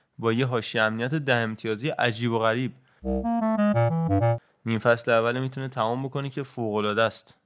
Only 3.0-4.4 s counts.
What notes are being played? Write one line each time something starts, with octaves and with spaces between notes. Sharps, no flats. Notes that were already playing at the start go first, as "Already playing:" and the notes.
C2
A#3
A3
G#3
A#2
E3
G2
A#2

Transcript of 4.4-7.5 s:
نیم فصل اول می‌تونه تمام بکنه که فوق العاده است.